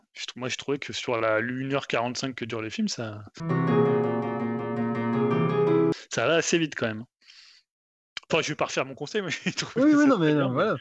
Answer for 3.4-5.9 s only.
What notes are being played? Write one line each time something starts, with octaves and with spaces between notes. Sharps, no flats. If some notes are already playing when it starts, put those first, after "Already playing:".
Already playing: E3
C3 F#4
A#2 G#4
A#2
A#2
A#2
A#2
A#2
A#2
A#2
C3 G#4
E3 G4
E3 G#4
C3 E4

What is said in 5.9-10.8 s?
ça allait assez vite quand même. Enfin, je vais pas refaire mon conseil, mais je trouve Oui, oui, non, mais voilà.